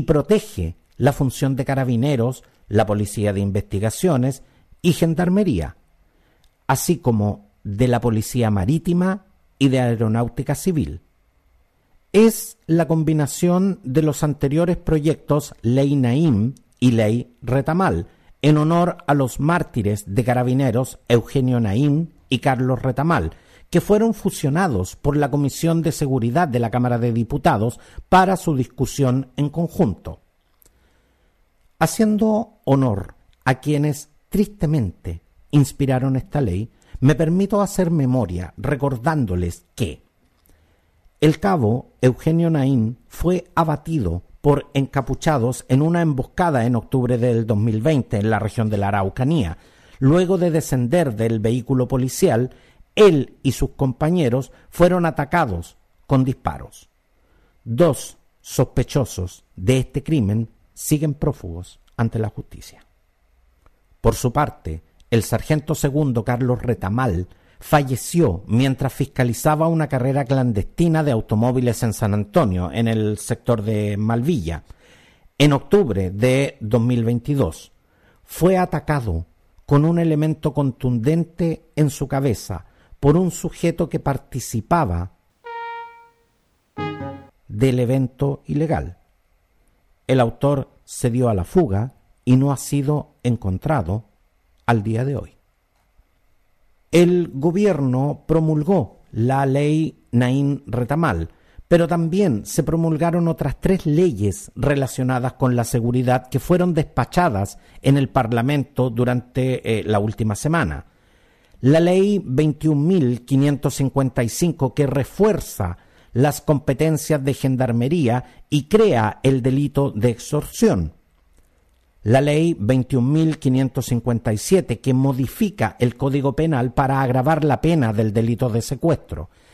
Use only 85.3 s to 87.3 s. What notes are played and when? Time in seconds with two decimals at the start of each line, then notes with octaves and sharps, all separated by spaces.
85.45 A#4
86.78 D#3 D#4 G#4
87.00 C#3 C#4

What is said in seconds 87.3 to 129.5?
del evento ilegal. El autor se dio a la fuga y no ha sido encontrado al día de hoy. El gobierno promulgó la ley Naín Retamal, pero también se promulgaron otras tres leyes relacionadas con la seguridad que fueron despachadas en el Parlamento durante eh, la última semana. La ley 21.555 que refuerza las competencias de gendarmería y crea el delito de extorsión. La ley 21.557 que modifica el Código Penal para agravar la pena del delito de secuestro